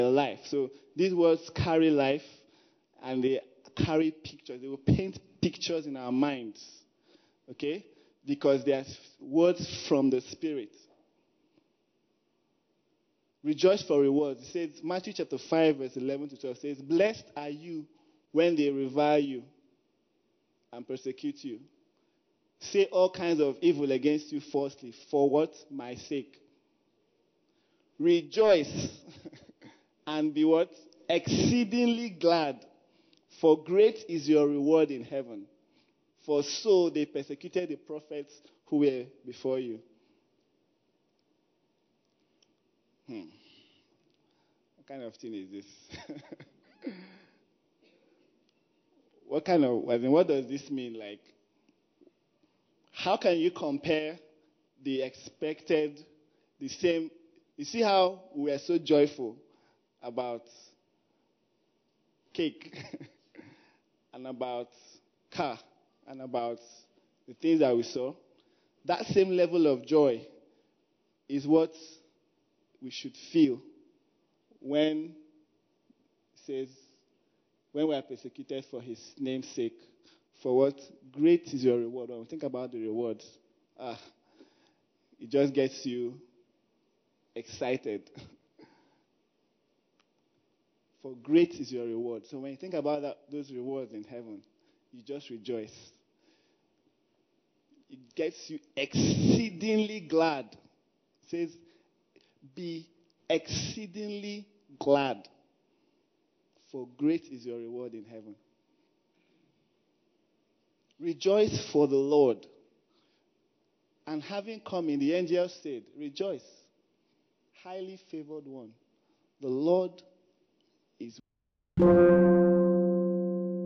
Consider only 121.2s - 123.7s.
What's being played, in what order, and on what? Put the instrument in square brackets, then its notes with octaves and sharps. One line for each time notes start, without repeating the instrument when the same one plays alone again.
[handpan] F#3 F4 C5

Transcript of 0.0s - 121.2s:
are life. So these words carry life and they carry pictures. They will paint pictures in our minds. Okay? Because they are words from the Spirit. Rejoice for rewards. It says, Matthew chapter 5, verse 11 to 12 says, Blessed are you when they revile you and persecute you. Say all kinds of evil against you falsely. For what? My sake. Rejoice and be what? Exceedingly glad for great is your reward in heaven. For so they persecuted the prophets who were before you. Hmm. What kind of thing is this? what kind of, I mean, what does this mean? Like, how can you compare the expected, the same, you see how we are so joyful about cake and about car and about the things that we saw, that same level of joy is what we should feel when says when we are persecuted for his name's sake. For what great is your reward. When we think about the rewards, ah, it just gets you excited. For great is your reward. So when you think about that, those rewards in heaven, you just rejoice. It gets you exceedingly glad. It says, be exceedingly glad. For great is your reward in heaven. Rejoice for the Lord. And having come in, the angel said, Rejoice, highly favored one. The Lord is